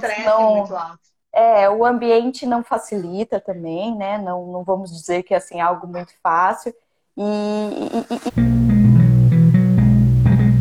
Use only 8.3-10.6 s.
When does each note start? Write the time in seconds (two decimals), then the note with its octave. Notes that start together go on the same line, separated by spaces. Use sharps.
8.36 B1 A#3
8.69 G#3
8.84 B2
8.95 E3
8.99 F#3
9.31 B2 E3
9.54 F#3
9.77 B1 G#3
10.25 B1 G#3
10.32 F#3
10.39 G#3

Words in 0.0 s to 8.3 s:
é não é, é, o ambiente não facilita também, né? Não, não vamos dizer que é assim algo muito fácil. E,